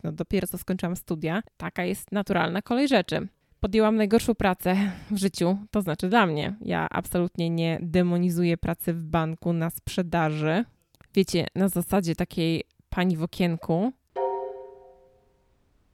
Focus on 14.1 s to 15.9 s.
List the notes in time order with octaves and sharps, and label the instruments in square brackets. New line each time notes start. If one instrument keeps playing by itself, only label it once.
[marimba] G4 G#4 C5 F5 F#5 A#5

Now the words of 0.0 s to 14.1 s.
No, dopiero co skończyłam studia, taka jest naturalna kolej rzeczy. Podjęłam najgorszą pracę w życiu, to znaczy dla mnie. Ja absolutnie nie demonizuję pracy w banku na sprzedaży. Wiecie, na zasadzie takiej pani w okienku,